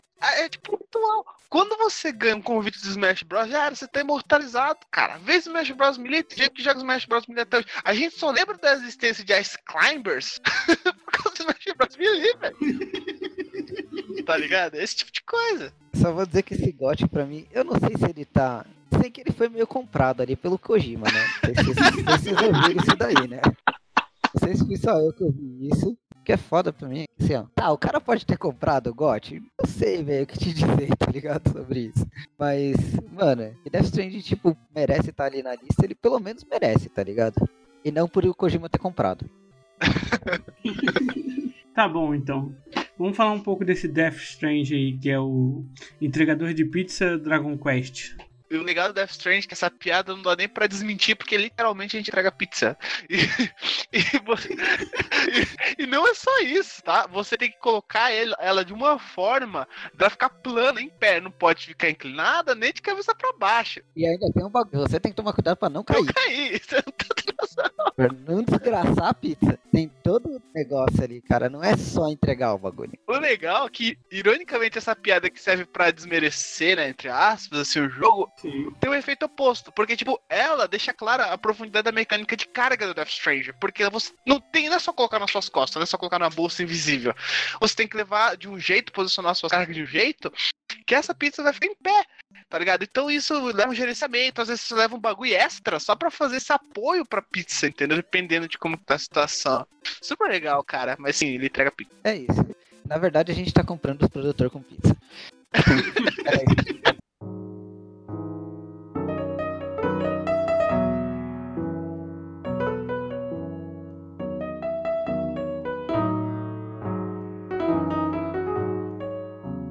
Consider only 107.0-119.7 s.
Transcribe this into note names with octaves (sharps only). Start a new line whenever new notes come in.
G#2 F#3
G#2 E3
F#2 D#3 F#3 A4
D#5
C#5
D#5
C#5
A4
F#2 D#3 F#3 B4
C#5
D#5
E5
E5
D#5
E2 B2 F#3 E5
F#2 E3
E2 B2 F#3 C#5
B4
A4
B4
C#5
F#2 E3
E2 D#3 F#3 C#5
D#5
E5
E5
E2 D#3 F#3 E5
C#5
B4
E4
A2 F#3 D#4
G#2 F#3
F#4
E4
F#2 E3 D#4
D#4
E4
F#4
G#4
G#2 F#3 F#4
C#5
E2 C#3 F#3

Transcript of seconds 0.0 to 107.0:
Ah, É tipo ritual. Quando você ganha um convite do Smash Bros, já era, você tá imortalizado, cara. Vê Smash Bros Melee, tem gente que joga Smash Bros Melee até hoje. A gente só lembra da existência de Ice Climbers por causa do Smash Bros Melee, velho. Tá ligado? Esse tipo de coisa. só vou dizer que esse GOT pra mim, eu não sei se ele tá. Sei que ele foi meio comprado ali pelo Kojima, né? Não sei se vocês, vocês ouviram isso daí, né? Não sei se fui só eu que ouvi isso. O que é foda pra mim, assim, ó. Tá, o cara pode ter comprado o GOT. Não sei, velho, o que te dizer, tá ligado? Sobre isso. Mas, mano, que Death Stranding, tipo, merece estar ali na lista, ele pelo menos merece, tá ligado? E não por o Kojima ter comprado. Tá bom, então. Vamos falar um pouco desse Death Strange aí, que é o entregador de pizza Dragon Quest. E o legal do Death Strange é que essa piada não dá nem pra desmentir, porque literalmente a gente entrega pizza. E, e, você- e- e não é só isso, tá? Você tem que colocar ele- ela de uma forma pra ficar plana, em pé. Não pode ficar inclinada nem de cabeça pra baixo. E ainda tem um bagulho. Você tem que tomar cuidado pra não Não cair. cair. Você não tá. Pra não desgraçar a pizza. Tem todo o negócio ali, cara. Não é só entregar o bagulho. O legal é que, ironicamente, essa piada que serve pra desmerecer, né, entre aspas, assim, o jogo, Sim. tem um efeito oposto. Porque, tipo, ela deixa clara a profundidade da mecânica de carga do Death Stranger. Porque você não tem, não é só colocar nas suas costas, não é só colocar na bolsa invisível. Você tem que levar de um jeito, posicionar a sua carga de um jeito, que essa pizza vai ficar em pé. Tá ligado? Então isso leva um gerenciamento, às vezes você leva um bagulho extra só pra fazer esse apoio pra pizza, entendeu? Dependendo de como tá a situação. Super legal, cara. Mas sim, ele entrega pizza. É isso. Na verdade, a gente tá comprando os produtores com pizza.